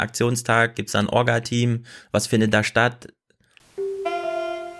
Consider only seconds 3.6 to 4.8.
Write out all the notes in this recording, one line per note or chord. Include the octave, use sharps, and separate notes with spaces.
G4
F4 F5
E5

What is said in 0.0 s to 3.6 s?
Aktionstag, gibt es da ein Orga-Team, was findet da statt?